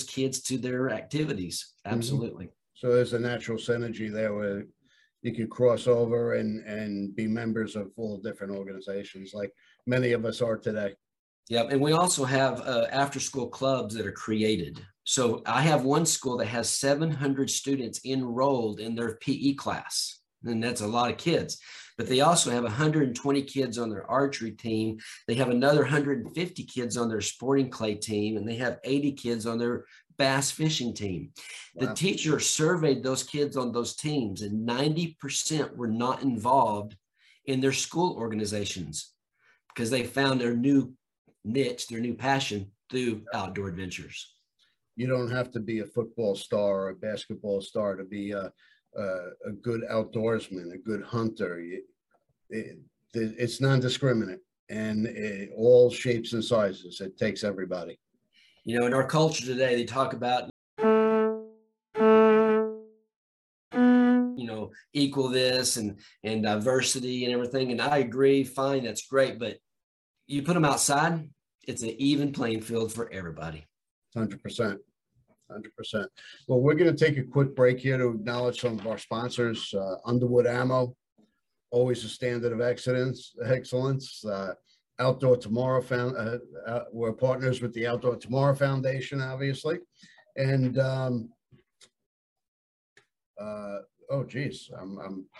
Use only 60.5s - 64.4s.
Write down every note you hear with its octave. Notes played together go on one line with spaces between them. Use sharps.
A3
A3
B3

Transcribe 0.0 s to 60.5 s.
kids to their activities. Mm-hmm. Absolutely. Mm-hmm. So there's a natural synergy there where you could cross over and and be members of all different organizations, like many of us are today. Yep, and we also have uh, after school clubs that are created. So I have one school that has 700 students enrolled in their PE class, and that's a lot of kids. but they also have 120 kids on their archery team. They have another 150 kids on their sporting clay team, and they have 80 kids on their bass fishing team. Wow. The teacher surveyed those kids on those teams, and 90% were not involved in their school organizations because they found their new niche, their new passion through outdoor adventures. You don't have to be a football star or a basketball star to be a, a, a good outdoorsman, a good hunter. It, it, it's non-discriminate and it, all shapes and sizes. It takes everybody you know in our culture today they talk about